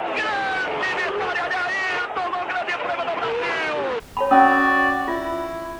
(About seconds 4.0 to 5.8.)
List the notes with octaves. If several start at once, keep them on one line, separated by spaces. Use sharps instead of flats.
C#5 A5 B5
C#4 F#4 D5 D#6 E6
E4 F4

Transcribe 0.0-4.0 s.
Grande vitória de Ayrton no Grande Prêmio do Brasil!